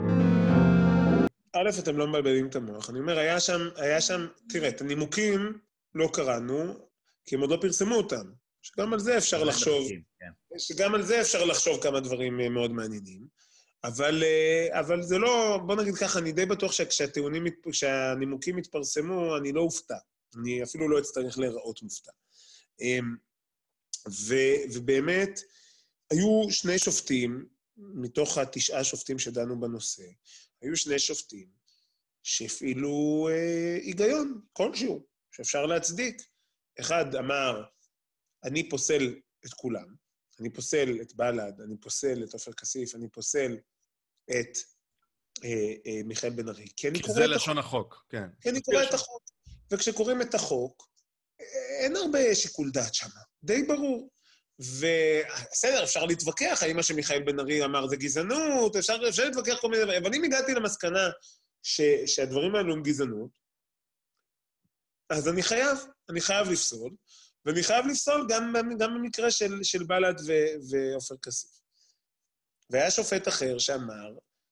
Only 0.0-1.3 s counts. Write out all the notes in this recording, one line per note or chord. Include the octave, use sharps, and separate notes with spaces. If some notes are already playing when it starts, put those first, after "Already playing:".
Already playing: G#2 F3 A#3
C4
A3 B3
B3
E2 C3 F3 A#3 C4
E3 G3 B3 E4 G#4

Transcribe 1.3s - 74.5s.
א', אתם לא מבלבלים את המוח. אני אומר, היה שם, היה שם, תראה, את הנימוקים לא קראנו, כי הם עוד לא פרסמו אותם. שגם על זה אפשר לחשוב, כן. שגם על זה אפשר לחשוב כמה דברים מאוד מעניינים. אבל, אה, אבל זה לא, בוא נגיד ככה, אני די בטוח שכשהטיעונים, כשהנימוקים יתפרסמו, אני לא אופתע. אני אפילו לא אצטרך להיראות מופתע. אמ, ו, ובאמת, היו שני שופטים, מתוך התשעה שופטים שדנו בנושא, היו שני שופטים שהפעילו אה, היגיון כלשהו, שאפשר להצדיק. אחד אמר, אני פוסל את כולם, אני פוסל את בל"ד, אני פוסל את עופר כסיף, אני פוסל את אה, אה, מיכאל בן ארי. כי אני קורא את החוק. זה לשון החוק, כן. כי אני קורא את החוק. וכשקוראים את החוק, אין הרבה שיקול דעת שם, די ברור. ובסדר, אפשר להתווכח האם מה שמיכאל בן ארי אמר זה גזענות, אפשר, אפשר להתווכח כל מיני דברים, אבל אם הגעתי למסקנה ש, שהדברים האלו הם גזענות, אז אני חייב, אני חייב לפסול, ואני חייב לפסול גם, גם במקרה של, של בל"ד ועופר כסיף. והיה שופט אחר שאמר,